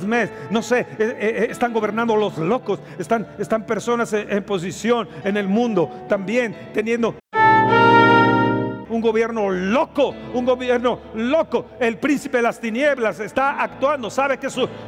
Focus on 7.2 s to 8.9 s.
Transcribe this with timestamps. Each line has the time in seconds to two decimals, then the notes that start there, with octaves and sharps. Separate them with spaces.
7.34 C2 A#2 G3 C4 D#4 A4
7.69 A#4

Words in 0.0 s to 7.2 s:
mes. No sé, están gobernando los locos, están, están personas en, en posición en el mundo también teniendo